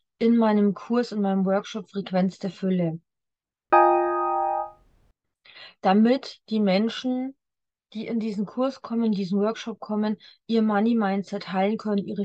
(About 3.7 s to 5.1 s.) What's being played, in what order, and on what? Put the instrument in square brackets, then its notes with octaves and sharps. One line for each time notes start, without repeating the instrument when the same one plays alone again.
[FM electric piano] F4 D#5 G5 G#5 A#5 D#6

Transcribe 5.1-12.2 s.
Damit die Menschen, die in diesen Kurs kommen, in diesen Workshop kommen, ihr Money Mindset heilen können, ihre